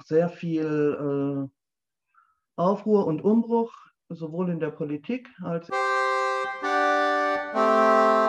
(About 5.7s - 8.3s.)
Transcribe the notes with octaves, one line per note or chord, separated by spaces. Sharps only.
G4 C5 G5
D4 G4 D5 F#5
A3 C4 G4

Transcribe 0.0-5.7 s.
sehr viel äh, Aufruhr und Umbruch sowohl in der Politik als